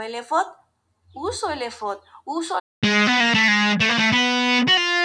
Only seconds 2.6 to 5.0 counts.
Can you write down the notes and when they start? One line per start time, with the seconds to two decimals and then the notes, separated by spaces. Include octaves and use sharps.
2.83 G#3
3.07 B3
3.20 A#3
3.34 A3
3.48 G#3
3.80 A3
3.89 A#3
3.98 A3
4.12 B3
4.68 F#4
4.77 F4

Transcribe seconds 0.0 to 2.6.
el efod, uso el efod, uso